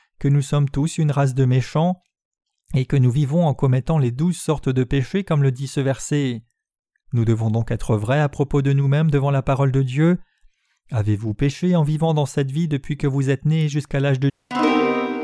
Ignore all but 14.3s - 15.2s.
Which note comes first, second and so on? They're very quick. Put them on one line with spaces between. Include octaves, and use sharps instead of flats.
B3 C4 D#4 A#4 G4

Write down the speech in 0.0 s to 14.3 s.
que nous sommes tous une race de méchants et que nous vivons en commettant les douze sortes de péchés comme le dit ce verset. Nous devons donc être vrais à propos de nous-mêmes devant la parole de Dieu. Avez-vous péché en vivant dans cette vie depuis que vous êtes né jusqu'à l'âge de